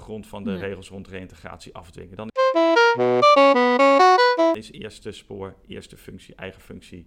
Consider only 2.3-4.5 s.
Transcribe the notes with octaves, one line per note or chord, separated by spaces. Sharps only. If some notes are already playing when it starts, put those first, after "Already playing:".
C5
E4
A#4
B2
D5
C#4
B3
C#4
F#4
B4
E4